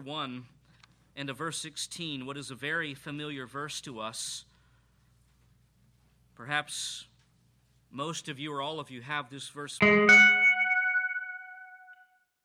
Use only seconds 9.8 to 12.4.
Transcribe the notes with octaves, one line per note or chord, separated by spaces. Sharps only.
G#3
F#5